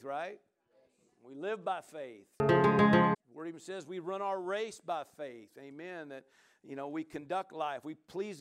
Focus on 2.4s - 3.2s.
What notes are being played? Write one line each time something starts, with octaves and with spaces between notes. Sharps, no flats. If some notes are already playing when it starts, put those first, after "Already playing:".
Already playing: C#3 A3
F3
G#3
G#3
F3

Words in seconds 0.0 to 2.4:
right? We live by faith.